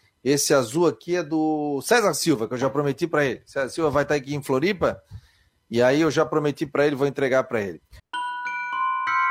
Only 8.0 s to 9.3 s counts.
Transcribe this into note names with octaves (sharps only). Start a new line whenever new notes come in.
B5 F#6 G7
F#6 D7
C6
C6 E6 F6 G6 B6 C#7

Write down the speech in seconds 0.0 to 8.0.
Esse azul aqui é do César Silva, que eu já prometi para ele. César Silva vai estar aqui em Floripa, e aí eu já prometi para ele, vou entregar para ele.